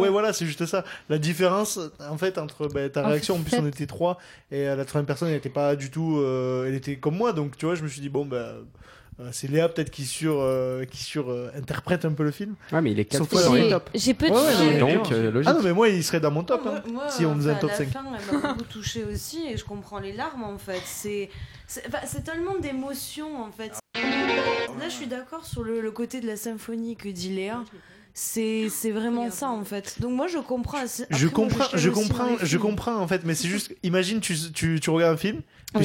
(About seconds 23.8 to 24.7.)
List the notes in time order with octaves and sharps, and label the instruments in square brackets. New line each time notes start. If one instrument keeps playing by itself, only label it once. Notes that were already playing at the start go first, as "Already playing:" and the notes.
[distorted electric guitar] A3 [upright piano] A#3
[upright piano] C4
[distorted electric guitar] A3 [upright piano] C#4
[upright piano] F#4
[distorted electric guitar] A#3 [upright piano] A#4
[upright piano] C5
A#4